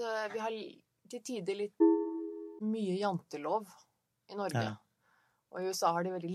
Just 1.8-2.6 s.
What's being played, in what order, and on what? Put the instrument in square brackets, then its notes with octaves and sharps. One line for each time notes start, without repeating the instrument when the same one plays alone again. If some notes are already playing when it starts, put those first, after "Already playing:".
Already playing: [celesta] E4 G#4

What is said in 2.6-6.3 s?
mye jantelov i Norge. Ja. Og i USA har de veldig